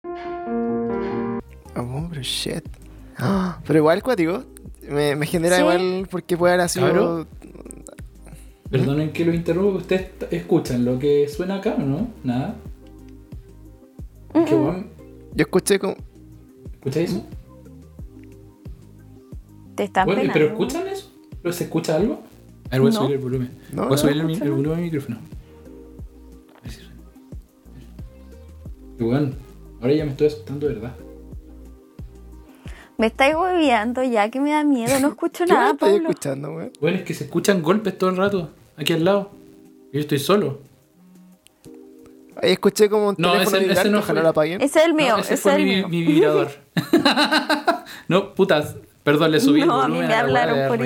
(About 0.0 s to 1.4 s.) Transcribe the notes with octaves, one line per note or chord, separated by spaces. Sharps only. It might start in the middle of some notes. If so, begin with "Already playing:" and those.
F4
F4
A#3
A#2
G3
A#2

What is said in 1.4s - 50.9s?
Oh, pero shit. Ah, pero igual, cuático. Me, me genera Sí. igual porque puede haber sido. Cabrón. Perdonen que lo interrumpa, ustedes escuchan lo que suena acá, ¿o no? Nada. ¿Qué weón? Yo escuché como. ¿Escucháis eso? Te están Bueno, penando. ¿Pero escuchan eso? ¿Pero ¿Se escucha algo? A ver, voy a No. subir el volumen. No, voy a subir el, volumen del micrófono. A ver si suena. Bueno, ahora ya me estoy asustando, de ¿verdad? Me estáis hueveando ya que me da miedo, no escucho ¿Qué nada, estoy Pablo. escuchando, weón? Bueno, es que se escuchan golpes todo el rato, aquí al lado. Y yo estoy solo. Ahí escuché como un No, teléfono ese- ese no ojalá fue. lo apaguen. Ese es el mío, No, ese ese fue es el mi, mío. mi vibrador. no, putas, perdón, le subí No, el mí volumen me a la weá, hablaron por